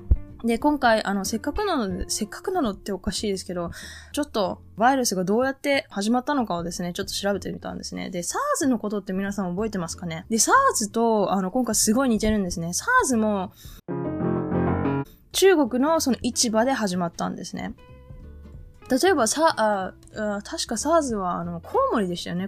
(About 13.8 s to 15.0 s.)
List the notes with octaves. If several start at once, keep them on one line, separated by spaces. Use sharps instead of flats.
C#3 F3
F1 D#4
F2 C3 F3 A3
F1
F2 C3 F3 A3
F#1
C#3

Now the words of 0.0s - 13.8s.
で、今回、あの、せっかくなので、せっかくなのっておかしいですけど、ちょっと、バイルスがどうやって始まったのかをですね、ちょっと調べてみたんですね。で、SARS のことって皆さん覚えてますかね？で、SARS と、あの、今回すごい似てるんですね。SARS も、